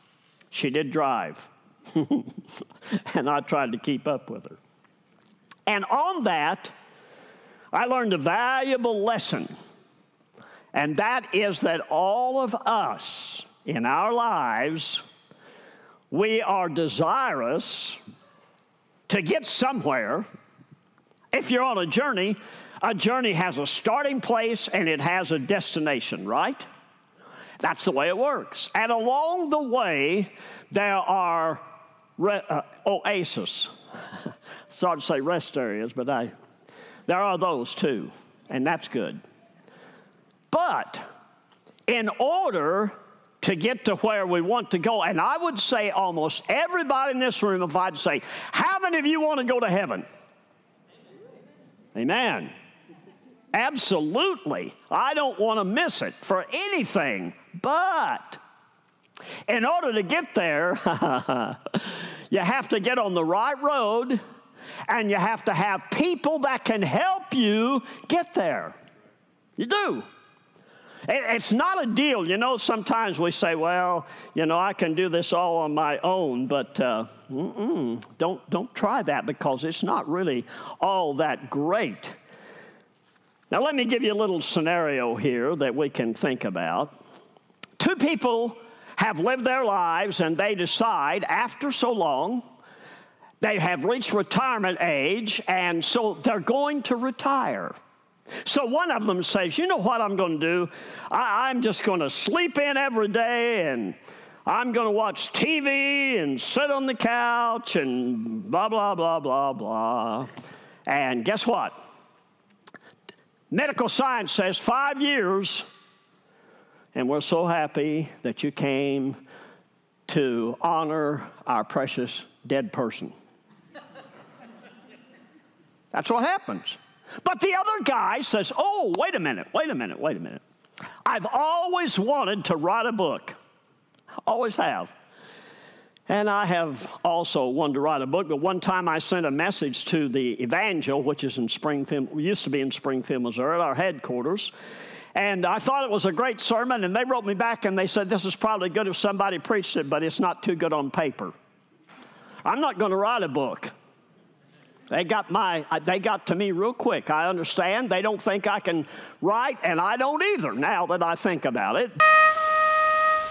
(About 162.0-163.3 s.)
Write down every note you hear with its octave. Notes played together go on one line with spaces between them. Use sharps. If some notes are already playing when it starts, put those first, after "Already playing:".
Already playing: D#5
D#5